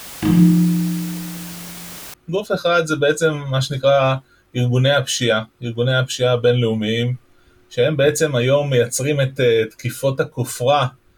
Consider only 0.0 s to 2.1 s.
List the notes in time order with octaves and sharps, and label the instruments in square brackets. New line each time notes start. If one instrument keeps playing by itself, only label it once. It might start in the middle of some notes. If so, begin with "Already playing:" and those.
[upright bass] F3 D#4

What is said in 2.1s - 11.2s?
גוף אחד זה בעצם מה שנקרא ארגוני הפשיעה, ארגוני הפשיעה הבינלאומיים, שהם בעצם היום מייצרים את אה, תקיפות הכופרה